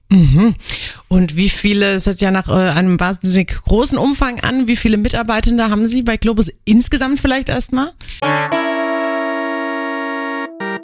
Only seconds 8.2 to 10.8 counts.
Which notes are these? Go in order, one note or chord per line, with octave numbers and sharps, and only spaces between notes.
D3 C#4
C#4 E4 A#4
G3 A#4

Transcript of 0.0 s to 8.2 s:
Mhm. Und wie viele, es hört ja nach äh, einem wahnsinnig großen Umfang an, wie viele Mitarbeitende haben Sie bei Globus insgesamt vielleicht erstmal?